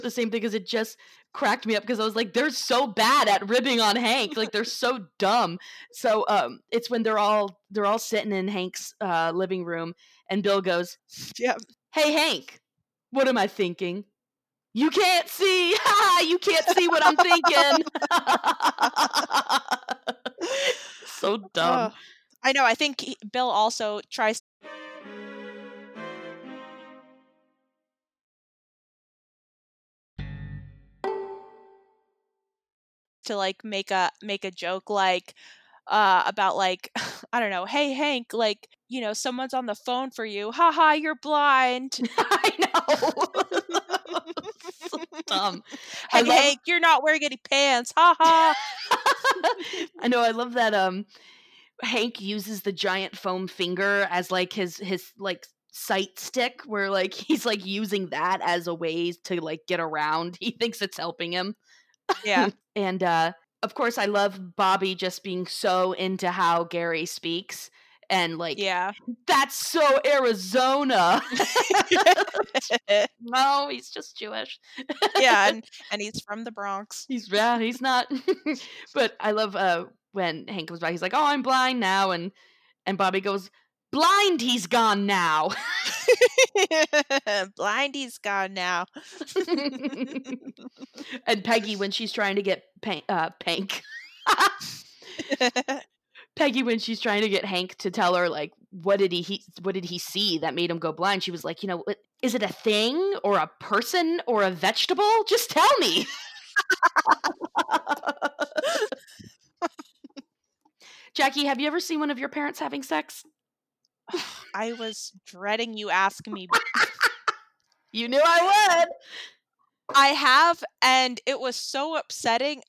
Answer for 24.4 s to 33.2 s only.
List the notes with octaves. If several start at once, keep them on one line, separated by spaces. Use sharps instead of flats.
D#4 C5 D5
G#3 C#4 B4
E3 A3 E4 F#4 C5 D5
C4 D#4
G1 C#3
G4 A4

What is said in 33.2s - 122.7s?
to like make a make a joke like uh about like I don't know. Hey Hank, like you know someone's on the phone for you. Ha ha, you're blind. I know. so dumb. I Hey love- Hank, you're not wearing any pants. Ha ha. I know. I love that. Um, Hank uses the giant foam finger as like his his like sight stick, where like he's like using that as a way to like get around. He thinks it's helping him. Yeah. And uh, of course, I love Bobby just being so into how Gary speaks. And like Yeah. that's so Arizona. no, he's just Jewish. yeah, and and he's from the Bronx. He's yeah, he's not. but I love uh when Hank comes back. He's like, "Oh, I'm blind now," and and Bobby goes, "Blind, he's gone now." blind he's gone now. and Peggy, when she's trying to get Pank, uh, Pank, Peggy, when she's trying to get Hank to tell her like what did he, he what did he see that made him go blind, she was like, you know, is it a thing or a person or a vegetable? Just tell me. Jackie, have you ever seen one of your parents having sex? I was dreading you ask me. You knew I would. I have, and it was so upsetting.